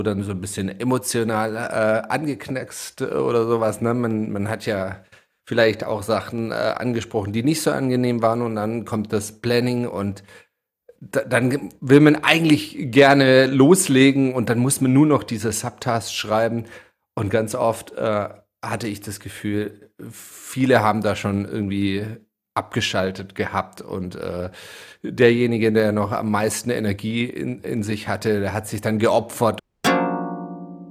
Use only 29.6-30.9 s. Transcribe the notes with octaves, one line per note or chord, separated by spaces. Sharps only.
F3 F#3 A#3 C#4 D4